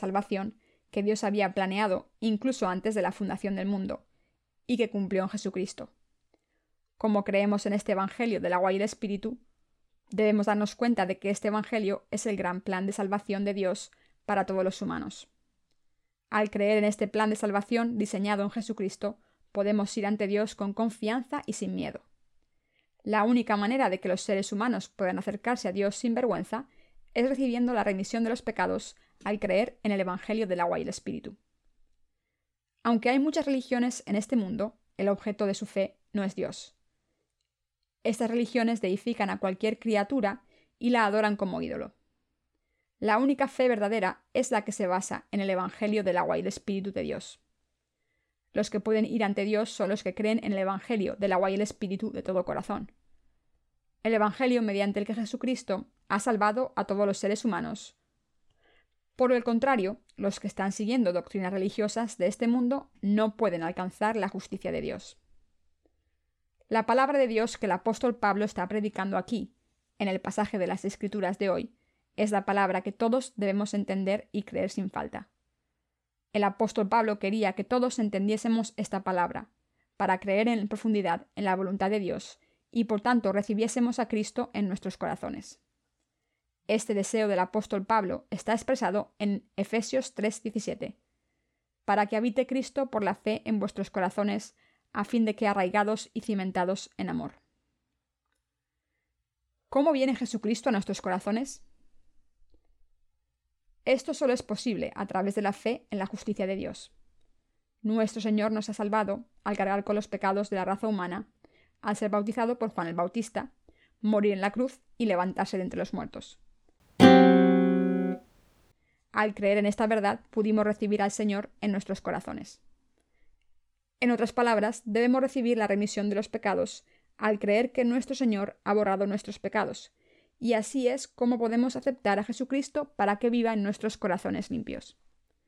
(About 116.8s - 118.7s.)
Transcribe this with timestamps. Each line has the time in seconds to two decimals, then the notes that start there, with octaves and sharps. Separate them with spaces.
117.00 F#3 C4 G4